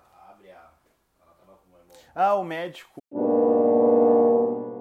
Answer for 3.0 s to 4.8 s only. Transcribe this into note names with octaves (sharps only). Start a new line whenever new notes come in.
G#2 B2 G3 A#3 B3 D4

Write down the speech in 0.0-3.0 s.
abre a... Ela tava com uma ah, o médico.